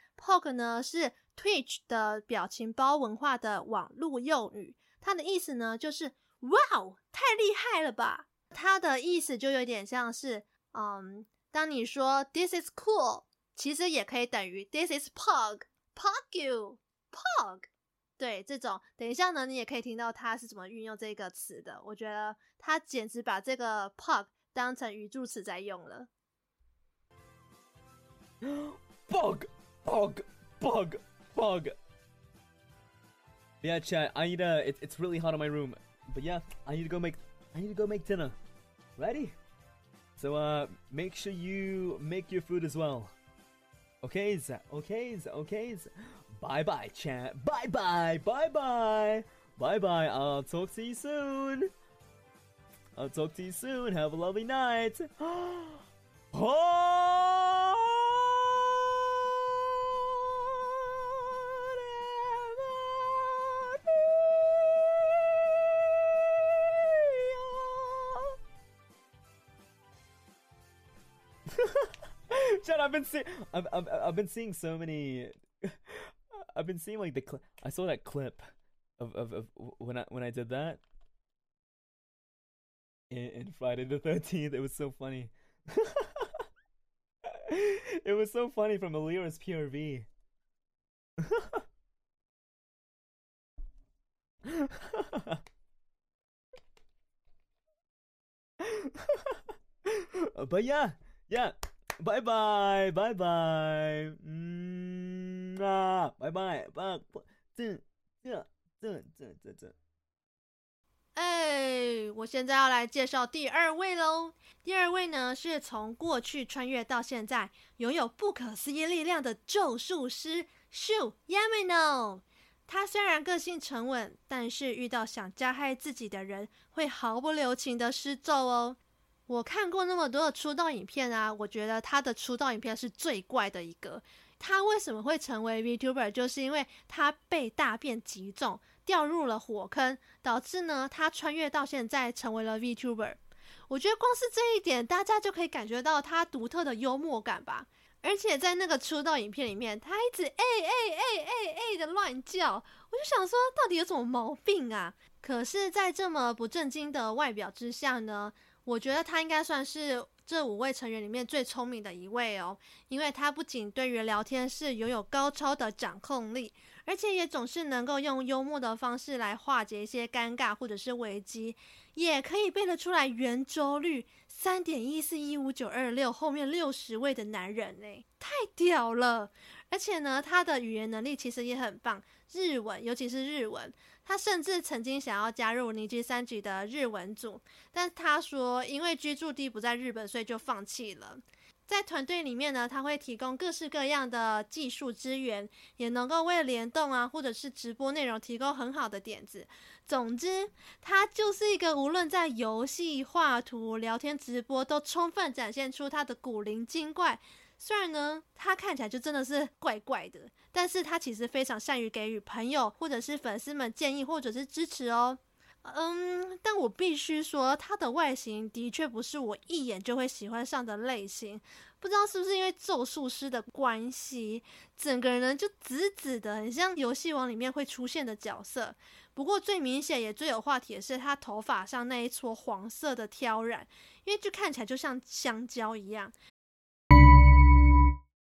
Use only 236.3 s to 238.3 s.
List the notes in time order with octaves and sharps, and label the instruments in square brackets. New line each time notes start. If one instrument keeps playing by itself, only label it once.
[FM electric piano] C2 C#3 D4 B5 C#7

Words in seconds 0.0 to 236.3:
Pog 呢是 Twitch 的表情包文化的网络用语，它的意思呢就是“哇哦，太厉害了吧”。它的意思就有点像是，嗯，当你说 “This is cool”，其实也可以等于 “This is Pog”，Pog you，Pog。对，这种等一下呢，你也可以听到他是怎么运用这个词的。我觉得他简直把这个 “pog” 当成语助词在用了。Pog, pog, pog, pog. Yeah, chat. I need a. It's it's really hot in my room, but yeah, I need to go make. I need to go make dinner. Ready? So uh, make sure you make your food as well. Okay, okay, okay. Bye bye, chat. Bye bye, bye bye, bye bye. I'll talk to you soon. I'll talk to you soon. Have a lovely night. oh! Chat, I've been seeing, I've, I've, I've been seeing so many I've been seeing like the clip. I saw that clip of, of, of when I when I did that in, in Friday the Thirteenth. It was so funny. it was so funny from Alira's PRV. but yeah, yeah. Bye bye, bye bye. Mm. 啊，拜拜，拜，这这这这这这。哎，我现在要来介绍第二位喽。第二位呢，是从过去穿越到现在，拥有不可思议力量的咒术师 Shu Yameno。他虽然个性沉稳，但是遇到想加害自己的人，会毫不留情的施咒哦。我看过那么多的出道影片啊，我觉得他的出道影片是最怪的一个。他为什么会成为 VTuber？就是因为他被大便击中，掉入了火坑，导致呢他穿越到现在成为了 VTuber。我觉得光是这一点，大家就可以感觉到他独特的幽默感吧。而且在那个出道影片里面，他一直哎哎哎哎哎的乱叫，我就想说到底有什么毛病啊？可是，在这么不正经的外表之下呢，我觉得他应该算是。这五位成员里面最聪明的一位哦，因为他不仅对于聊天室拥有高超的掌控力，而且也总是能够用幽默的方式来化解一些尴尬或者是危机，也可以背得出来圆周率三点一四一五九二六后面六十位的男人呢，太屌了！而且呢，他的语言能力其实也很棒，日文尤其是日文。他甚至曾经想要加入尼基三级的日文组，但他说因为居住地不在日本，所以就放弃了。在团队里面呢，他会提供各式各样的技术资源，也能够为联动啊或者是直播内容提供很好的点子。总之，他就是一个无论在游戏、画图、聊天、直播都充分展现出他的古灵精怪。虽然呢，他看起来就真的是怪怪的，但是他其实非常善于给予朋友或者是粉丝们建议或者是支持哦。嗯，但我必须说，他的外形的确不是我一眼就会喜欢上的类型。不知道是不是因为咒术师的关系，整个人就紫紫的，很像游戏王里面会出现的角色。不过最明显也最有话题的是他头发上那一撮黄色的挑染，因为就看起来就像香蕉一样。